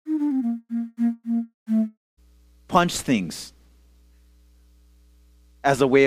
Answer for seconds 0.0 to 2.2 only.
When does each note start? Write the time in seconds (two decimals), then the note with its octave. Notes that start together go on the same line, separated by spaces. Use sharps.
0.07 D#4
0.19 D4
0.31 C4
0.42 A#3
0.70 A#3
0.98 A#3
1.26 A#3
1.68 A3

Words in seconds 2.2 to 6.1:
punch things as a way